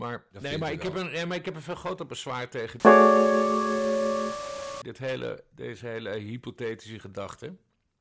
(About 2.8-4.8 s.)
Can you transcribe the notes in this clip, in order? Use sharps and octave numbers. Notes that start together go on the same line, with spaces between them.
A3 F#4 G#4 C#5 D5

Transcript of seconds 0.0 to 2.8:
Maar, nee, maar ik, heb een, nee, maar ik heb een veel groter bezwaar tegen